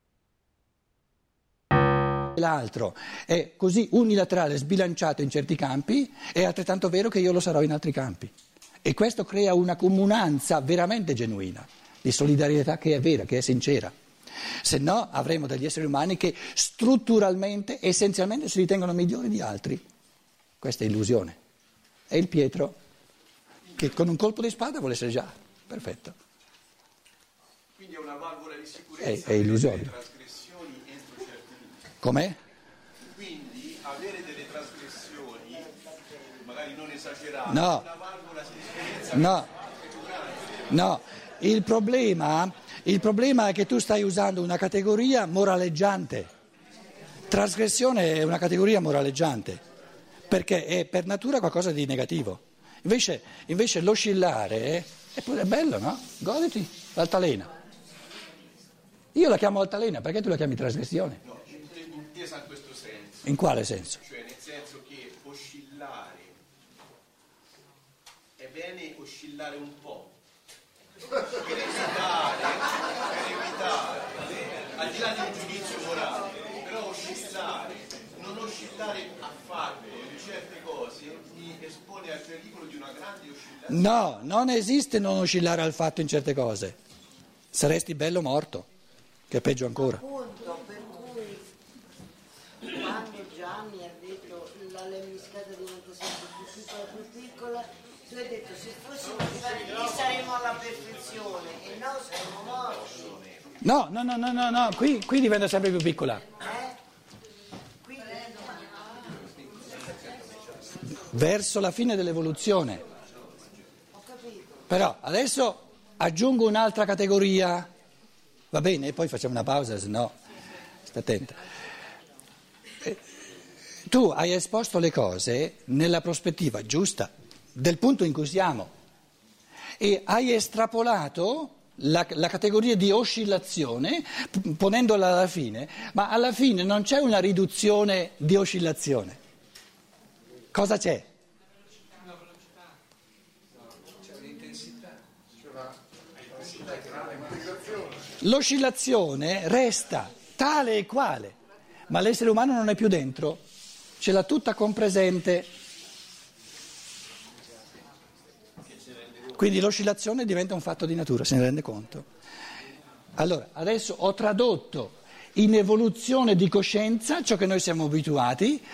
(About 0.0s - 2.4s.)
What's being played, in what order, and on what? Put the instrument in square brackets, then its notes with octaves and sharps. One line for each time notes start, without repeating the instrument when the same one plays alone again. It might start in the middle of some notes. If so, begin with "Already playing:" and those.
[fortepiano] C#2